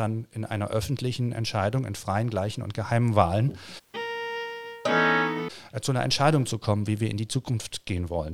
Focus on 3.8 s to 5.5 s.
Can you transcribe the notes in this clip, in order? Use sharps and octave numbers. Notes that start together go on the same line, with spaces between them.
A#4
E3 B3 C#4 D#4 A4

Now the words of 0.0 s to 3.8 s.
dann in einer öffentlichen Entscheidung, in freien, gleichen und geheimen Wahlen